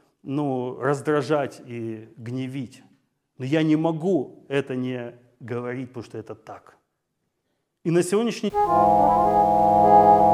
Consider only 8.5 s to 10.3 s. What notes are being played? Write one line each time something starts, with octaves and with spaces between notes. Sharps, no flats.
G#4
G#2 E3 F4
D4
E4
F4
G#4
G#4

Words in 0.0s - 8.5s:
ну, раздражать и гневить. Но я не могу это не говорить, потому что это так. И на сегодняшний